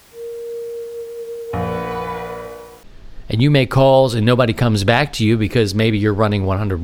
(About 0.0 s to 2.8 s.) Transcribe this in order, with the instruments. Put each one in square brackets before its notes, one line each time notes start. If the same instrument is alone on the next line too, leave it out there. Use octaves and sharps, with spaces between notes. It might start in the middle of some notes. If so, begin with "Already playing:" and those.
[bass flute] A#4
[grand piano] A#1 [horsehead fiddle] B4 F#5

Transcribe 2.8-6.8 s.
and you make calls and nobody comes back to you because maybe you're running 100